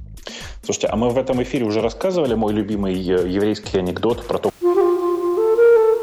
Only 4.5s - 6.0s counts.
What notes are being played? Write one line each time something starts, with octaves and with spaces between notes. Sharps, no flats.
F4
G4
F4
F4
F4
A4
A#4
A4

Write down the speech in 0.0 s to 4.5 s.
Слушайте, а мы в этом эфире уже рассказывали мой любимый э, еврейский анекдот про то,